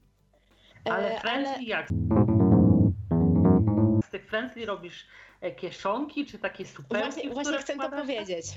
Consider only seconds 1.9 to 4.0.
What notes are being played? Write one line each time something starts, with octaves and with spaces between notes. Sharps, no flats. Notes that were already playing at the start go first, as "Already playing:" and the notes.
Already playing: E2 G#2
A2
G#2 B2
F#2 A2
F#2
E2 G#2
E2
F#2
G#2
F#2
A2
G#2
A2